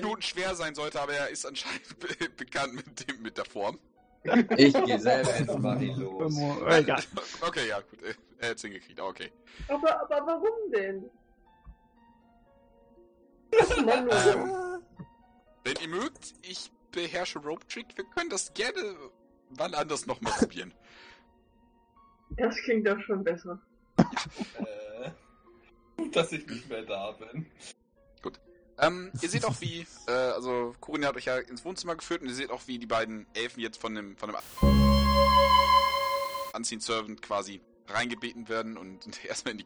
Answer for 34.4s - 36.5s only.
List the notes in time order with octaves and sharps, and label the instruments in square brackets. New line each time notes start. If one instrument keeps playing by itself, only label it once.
[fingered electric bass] C#2 [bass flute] C#5 [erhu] C6